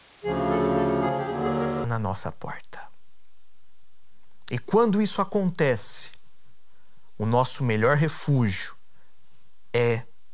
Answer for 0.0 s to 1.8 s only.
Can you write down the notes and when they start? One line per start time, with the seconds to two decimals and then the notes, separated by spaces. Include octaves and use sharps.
0.24 D2 C#3 F3 G#4
0.50 A4
0.76 A4
1.01 G#4
1.18 G4
1.26 D#2 D3 F#3 G#4
1.43 G#4
1.60 A#4